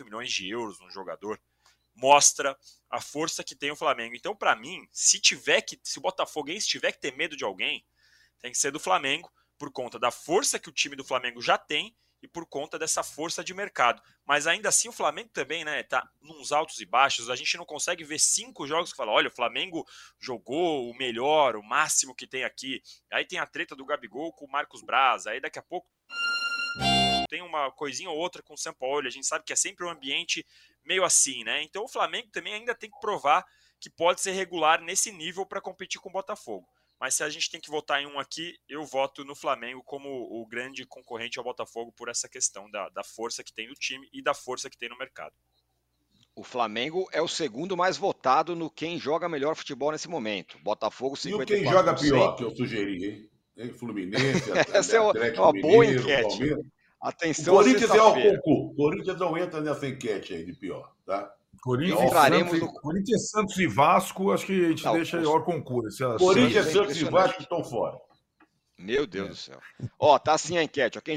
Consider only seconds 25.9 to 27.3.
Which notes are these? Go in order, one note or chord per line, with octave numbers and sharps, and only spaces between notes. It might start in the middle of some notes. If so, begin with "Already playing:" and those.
F6
C2 F5 G5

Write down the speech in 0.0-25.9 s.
milhões de euros num jogador mostra a força que tem o Flamengo. Então, para mim, se tiver que, se o Botafoguense tiver que ter medo de alguém, tem que ser do Flamengo por conta da força que o time do Flamengo já tem e por conta dessa força de mercado. Mas ainda assim o Flamengo também, né, tá nos altos e baixos. A gente não consegue ver cinco jogos que fala, olha, o Flamengo jogou o melhor, o máximo que tem aqui. Aí tem a treta do Gabigol com o Marcos Braz, aí daqui a pouco